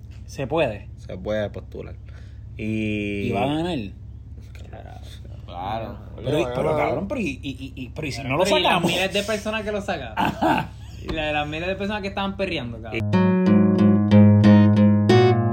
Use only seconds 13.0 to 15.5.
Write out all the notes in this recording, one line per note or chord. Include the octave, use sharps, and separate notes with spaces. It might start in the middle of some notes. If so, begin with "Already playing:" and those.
Already playing: G#2
F#3
G#2
G#2
G#2
G#2 D#4
G#2
A#2 F#4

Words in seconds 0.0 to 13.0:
Se puede. Se puede postular. Y, Y va a ganar. Claro. Pero, pero cabrón, pero y, y, y- pero y si no lo y las sacamos. miles de personas que lo sacaban. y la- las miles de personas que estaban perreando, cabrón.